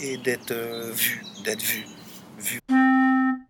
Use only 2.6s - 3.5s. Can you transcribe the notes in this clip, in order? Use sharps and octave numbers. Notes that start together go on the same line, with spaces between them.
C4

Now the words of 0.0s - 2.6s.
et d'être vu, d'être vu, vu